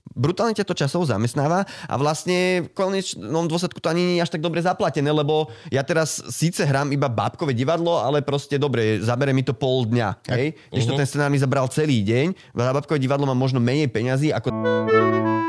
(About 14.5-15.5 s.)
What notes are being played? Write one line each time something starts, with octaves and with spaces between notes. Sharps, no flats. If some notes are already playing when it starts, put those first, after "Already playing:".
Already playing: A2 A3
B4
A2 A3 A4
F#4
F#4
E4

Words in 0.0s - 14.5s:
brutálne ťa to časovo zamestnáva a vlastne v konečnom dôsledku to ani nie je až tak dobre zaplatené, lebo ja teraz síce hrám iba bábkové divadlo, ale proste dobre, zabere mi to pol dňa. Hej? Když to ten scenár mi zabral celý deň, bábkové divadlo má možno menej peňazí, ako